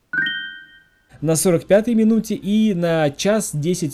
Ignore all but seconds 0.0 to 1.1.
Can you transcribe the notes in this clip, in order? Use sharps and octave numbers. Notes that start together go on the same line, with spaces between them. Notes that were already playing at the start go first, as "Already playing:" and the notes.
F#6 G6 A#6 G7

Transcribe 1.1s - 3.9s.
на 45-й минуте и на час 10.